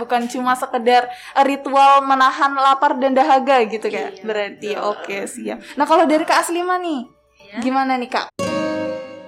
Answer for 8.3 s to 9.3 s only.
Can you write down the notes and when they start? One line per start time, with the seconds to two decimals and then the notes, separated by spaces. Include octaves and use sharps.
8.39 C#5
8.43 C4
8.47 D#4